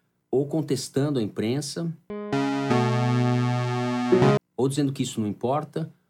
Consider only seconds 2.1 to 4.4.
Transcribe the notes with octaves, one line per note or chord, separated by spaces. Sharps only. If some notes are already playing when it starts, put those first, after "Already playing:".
Already playing: G#3
C#3
B2 A3
F#3
C#3 G#3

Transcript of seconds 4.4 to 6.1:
ou dizendo que isso não importa,